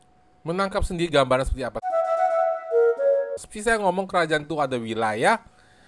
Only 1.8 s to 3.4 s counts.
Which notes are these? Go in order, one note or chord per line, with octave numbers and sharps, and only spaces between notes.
F#5
E5
E5
F#5
E5
A#4
C#5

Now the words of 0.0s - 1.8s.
menangkap sendiri gambaran seperti apa.